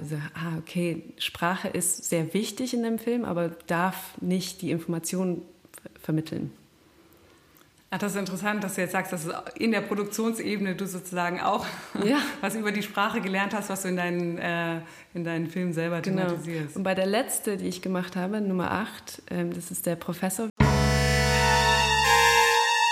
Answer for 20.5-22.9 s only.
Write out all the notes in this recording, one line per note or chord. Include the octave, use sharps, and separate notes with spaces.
C#2 A3 B3
A5 A#5
A#4 C5 G#5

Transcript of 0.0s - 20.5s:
Also, ah, okay, Sprache ist sehr wichtig in dem Film, aber darf nicht die Information vermitteln. Ach, das ist interessant, dass du jetzt sagst, dass in der Produktionsebene du sozusagen auch ja. was über die Sprache gelernt hast, was du in deinen, äh, in deinen Filmen selber genau. thematisierst. Und bei der letzte, die ich gemacht habe, Nummer 8, ähm, das ist der Professor